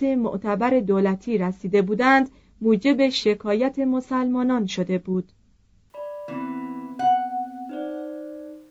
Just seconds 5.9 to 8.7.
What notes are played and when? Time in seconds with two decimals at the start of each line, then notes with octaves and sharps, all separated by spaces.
5.94 D5 B5
6.28 E3 B3 C4
6.99 F#5
7.69 D#4 C5 D5